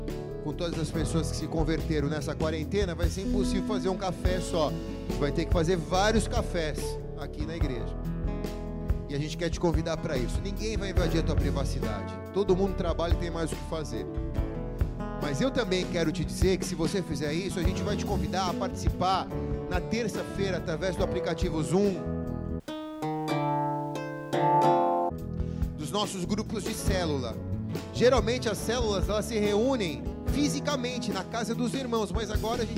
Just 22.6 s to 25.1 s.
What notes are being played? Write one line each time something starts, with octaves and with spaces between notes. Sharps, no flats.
D#4
D#3
D3 E4 D6
C5
D3 D#3 F3 D4
A3 C4 F4